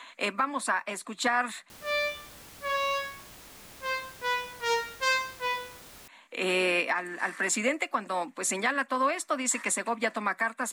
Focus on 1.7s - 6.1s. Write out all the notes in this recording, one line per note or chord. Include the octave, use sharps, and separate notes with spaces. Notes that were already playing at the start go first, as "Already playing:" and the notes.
D5
C#5
C5
B4
A#4
C5
B4